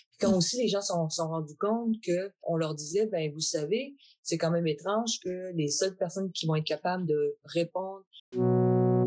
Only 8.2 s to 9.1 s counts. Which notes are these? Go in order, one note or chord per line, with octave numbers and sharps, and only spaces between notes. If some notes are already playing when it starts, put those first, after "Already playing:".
B2 F#3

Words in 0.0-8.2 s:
quand aussi les gens se sont, sont rendus compte que on leur disait, ben vous savez, c'est quand même étrange que les seules personnes qui vont être capables de répondre